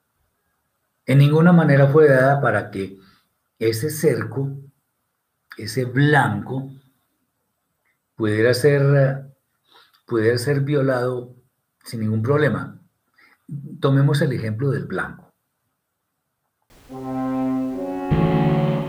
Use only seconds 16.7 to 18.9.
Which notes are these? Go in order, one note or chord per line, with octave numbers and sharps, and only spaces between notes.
C3 C4
F#3 C#4 F#4
D3 E3 A3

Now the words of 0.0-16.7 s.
en ninguna manera fue dada para que ese cerco, ese blanco, pudiera ser, pudiera ser violado sin ningún problema. Tomemos el ejemplo del blanco.